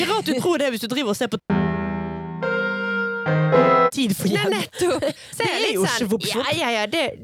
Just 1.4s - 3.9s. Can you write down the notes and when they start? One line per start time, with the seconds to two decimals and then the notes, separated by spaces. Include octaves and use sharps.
1.50 E2 G3
2.43 A#4 C5
3.26 D#3 C5
3.52 F3 B3 C4 G#4 B4 C5 E5